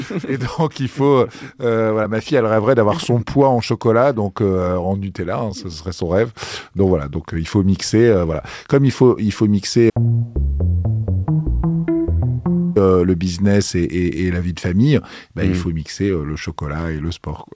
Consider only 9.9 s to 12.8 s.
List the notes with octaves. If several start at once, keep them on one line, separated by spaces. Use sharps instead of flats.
A#2
C#2
F2
A2
F#2
D#3
A#1
E3
E4
E2
B2
F3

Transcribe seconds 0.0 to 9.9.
Et donc il faut, euh, voilà, ma fille elle rêverait d'avoir son poids en chocolat, donc euh, en Nutella, hein, ce serait son rêve. Donc voilà, donc euh, il faut mixer, euh, voilà, comme il faut, il faut mixer